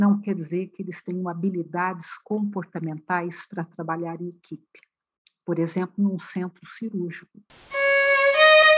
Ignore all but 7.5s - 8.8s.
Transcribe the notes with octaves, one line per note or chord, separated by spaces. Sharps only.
C#5
D#5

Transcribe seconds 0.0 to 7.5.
não quer dizer que eles tenham habilidades comportamentais para trabalhar em equipe. Por exemplo, num centro cirúrgico,